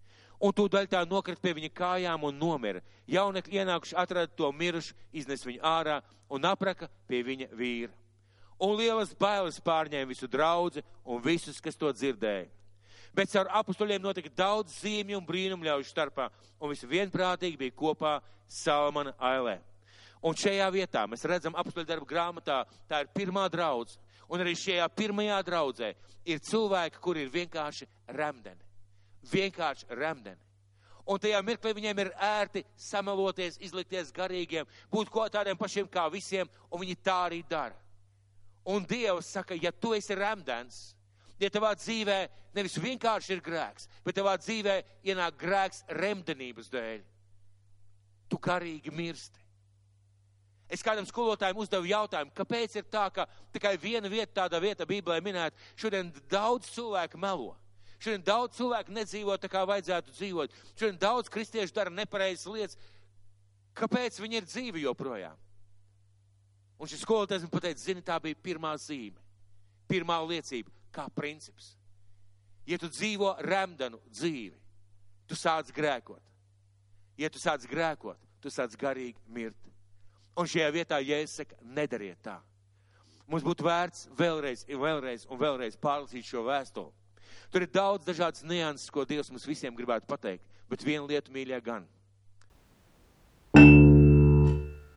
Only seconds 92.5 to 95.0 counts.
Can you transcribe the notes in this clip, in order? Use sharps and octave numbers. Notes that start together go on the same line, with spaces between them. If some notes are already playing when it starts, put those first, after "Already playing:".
D2 E7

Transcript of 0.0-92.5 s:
Un tūdaļ tā nokrit pie viņa kājām un nomira. Jaunekļi ienākuši atrada to mirušu, iznes viņu ārā un apraka pie viņa vīra. Un lielas bailes pārņēma visu draudzi un visus, kas to dzirdēja. Bet caur apstuļiem notika daudz zīmju un brīnumu ļaužu starpā, un visi vienprātīgi bija kopā Salmana ailē. Un šajā vietā mēs redzam apstuļu darbu grāmatā, tā ir pirmā draudz. Un arī šajā pirmajā draudzē ir cilvēki, kuri ir vienkārši remdeni. Vienkārši remdeni. Un tajā mirklī viņiem ir ērti samaloties, izlikties garīgiem, būt ko tādiem pašiem kā visiem, un viņi tā arī dara. Un Dievs saka, ja tu esi remdens, ja tavā dzīvē nevis vienkārši ir grēks, bet tavā dzīvē ienāk grēks remdenības dēļ, tu karīgi mirsti. Es kādam skolotājam uzdevu jautājumu, kāpēc ir tā, ka tikai viena vieta, tāda vieta Bībelē minēta, šodien daudz cilvēku melo. Šodien daudz cilvēku nedzīvo tā, kā vajadzētu dzīvot. Šodien daudz kristiešu dara nepareizas lietas. Kāpēc viņi ir dzīvi joprojām? Un šis skolotājs man pateica, zini, tā bija pirmā zīme, pirmā liecība, kā princips. Ja tu dzīvo remdenu dzīvi, tu sāc grēkot. Ja tu sāc grēkot, tu sāc garīgi mirt. Un šajā vietā Jēzus saka, nedariet tā. Mums būtu vērts vēlreiz, vēlreiz un vēlreiz pārlasīt šo vēstuli. Tur ir daudz dažādas nianses, ko Dievs mums visiem gribētu pateikt, bet viena lieta mīļā gan.